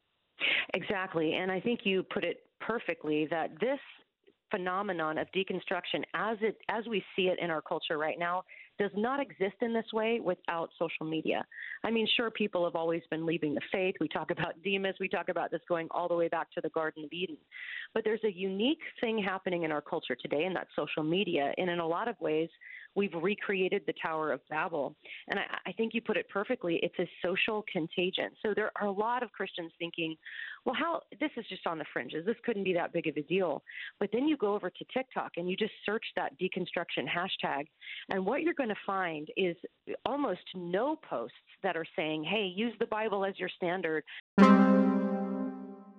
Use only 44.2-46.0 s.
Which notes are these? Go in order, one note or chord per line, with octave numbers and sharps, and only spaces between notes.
G3 G#3 C4